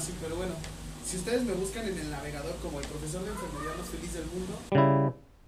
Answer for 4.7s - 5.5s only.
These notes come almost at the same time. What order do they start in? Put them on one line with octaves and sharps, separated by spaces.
G3 C#3 E4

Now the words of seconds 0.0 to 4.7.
así, pero bueno, si ustedes me buscan en el navegador como el profesor de enfermería más feliz del mundo